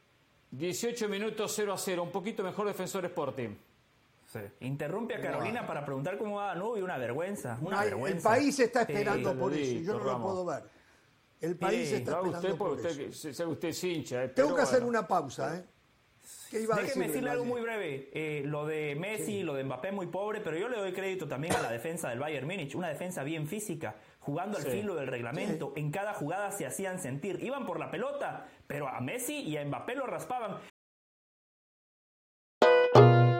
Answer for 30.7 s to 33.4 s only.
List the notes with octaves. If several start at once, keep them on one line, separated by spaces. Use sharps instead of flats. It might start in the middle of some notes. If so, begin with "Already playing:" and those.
F3 B4 D#5
B2 F4 G#4 A#4 D5